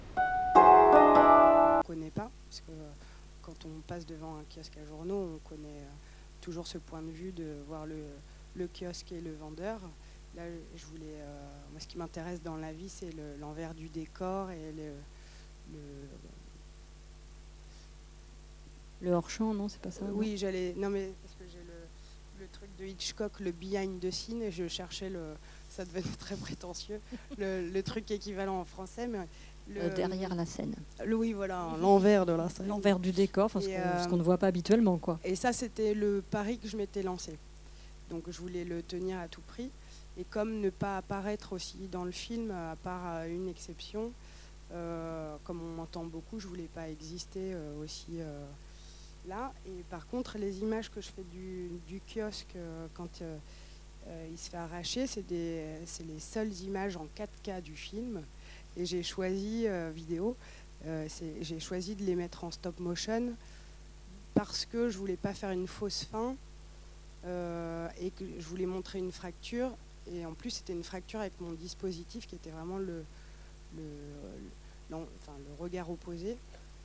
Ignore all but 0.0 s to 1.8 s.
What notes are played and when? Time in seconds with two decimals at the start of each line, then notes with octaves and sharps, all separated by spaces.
0.17 F#5
0.55 E3 F#3 G#4 C5
0.92 D4 D#5
1.15 E3 D5 E5 A5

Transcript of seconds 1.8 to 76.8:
connaît pas. Parce que euh, quand on passe devant un kiosque à journaux, on connaît toujours ce point de vue de voir le, kiosque et le vendeur. Là, je voulais, moi, ce qui m'intéresse dans la vie, c'est l'envers du décor et le, le hors-champ, non, c'est pas ça Oui, j'allais. Non, mais parce que j'ai le, le truc de Hitchcock, le behind the scene, et je cherchais le. Ça devenait très prétentieux, le, truc équivalent en français, mais. Euh, derrière la scène. Le, oui, voilà, l'envers de la scène. L'envers du décor, ce qu'on euh, ne voit pas habituellement. quoi. Et ça, c'était le pari que je m'étais lancé. Donc je voulais le tenir à tout prix. Et comme ne pas apparaître aussi dans le film, à part une exception, euh, comme on m'entend beaucoup, je voulais pas exister aussi là. Et par contre, les images que je fais du, kiosque euh, quand euh, euh, il se fait arracher, c'est les seules images en 4K du film. Et j'ai choisi vidéo, j'ai choisi de les mettre en stop motion parce que je voulais pas faire une fausse fin et que je voulais montrer une fracture. Et en plus, c'était une fracture avec mon dispositif qui était vraiment le, le regard opposé.